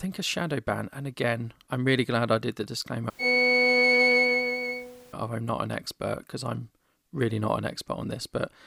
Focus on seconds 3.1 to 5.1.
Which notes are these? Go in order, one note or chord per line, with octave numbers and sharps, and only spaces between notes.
B3 C#7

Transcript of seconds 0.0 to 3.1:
think a shadow ban, and again, I'm really glad I did the disclaimer